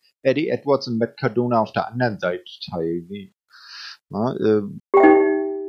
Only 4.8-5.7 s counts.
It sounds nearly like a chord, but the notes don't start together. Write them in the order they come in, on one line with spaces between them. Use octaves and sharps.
G4 G5 E5 D#4